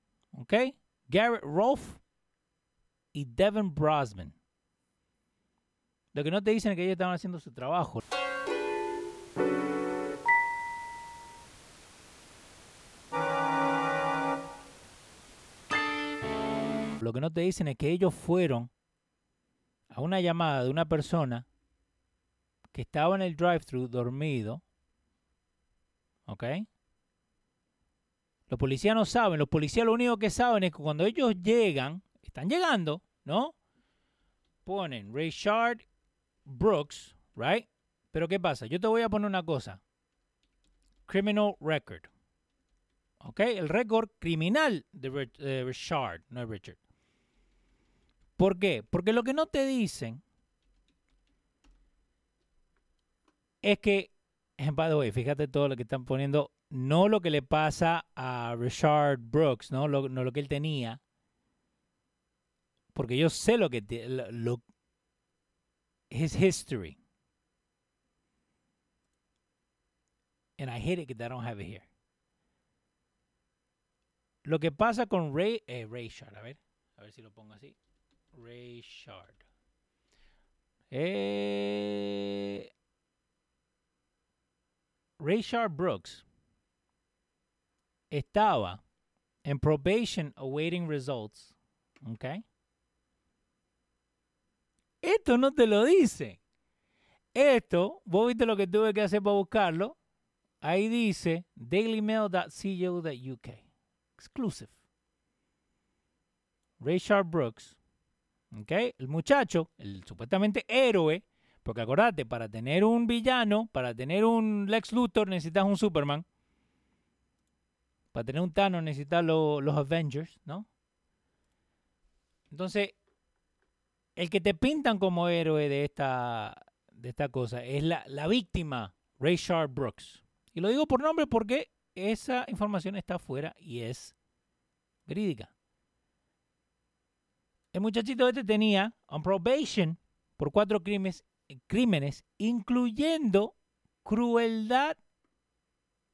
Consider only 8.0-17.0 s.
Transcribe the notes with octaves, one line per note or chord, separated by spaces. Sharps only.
C#4 C5 C#5 F#5
D4 F4 G4 G#4 B4
C#3 F#3 D4 F#4 A4 B4
A#5 B6
D#3 E3 C#4 B4 A#5 D6
D4 A4 D#6 A6 C7
D2 C#3 A3 D#5 E5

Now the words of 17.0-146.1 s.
Lo que no te dicen es que ellos fueron a una llamada de una persona que estaba en el drive-thru dormido. ¿Ok? Los policías no saben. Los policías lo único que saben es que cuando ellos llegan, están llegando, ¿no? Ponen Richard Brooks, ¿right? Pero ¿qué pasa? Yo te voy a poner una cosa. Criminal record. ¿Ok? El récord criminal de Richard, no Richard. ¿Por qué? Porque lo que no te dicen es que, by the way, fíjate todo lo que están poniendo, no lo que le pasa a Richard Brooks, no lo, no lo que él tenía, porque yo sé lo que, lo, lo his history. And I hate it that I don't have it here. Lo que pasa con Ray, eh, Ray Shard, a ver, a ver si lo pongo así. Ray Shard. Eh, Rayshard Brooks estaba en probation awaiting results. ¿Ok? Esto no te lo dice. Esto, vos viste lo que tuve que hacer para buscarlo. Ahí dice dailymail.co.uk. Exclusive. Rayshard Brooks. ¿Ok? El muchacho, el supuestamente héroe porque acordate, para tener un villano, para tener un Lex Luthor necesitas un Superman. Para tener un Thanos necesitas los Avengers, ¿no? Entonces, el que te pintan como héroe de esta, de esta cosa es la, la víctima, Ray Sharp Brooks. Y lo digo por nombre porque esa información está afuera y es verídica. El muchachito este tenía on probation por cuatro crímenes crímenes, incluyendo crueldad